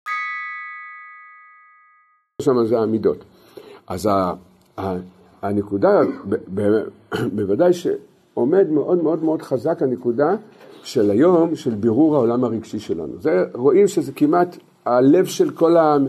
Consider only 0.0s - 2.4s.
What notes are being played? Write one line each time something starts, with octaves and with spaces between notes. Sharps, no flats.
D#6 G#6 B6 C#7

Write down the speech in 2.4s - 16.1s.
שם, זה המידות. אז ה, ה, הנקודה, ב, ב, בוודאי שעומד מאוד מאוד מאוד חזק הנקודה של היום, של בירור העולם הרגשי שלנו. זה, רואים שזה כמעט הלב של כל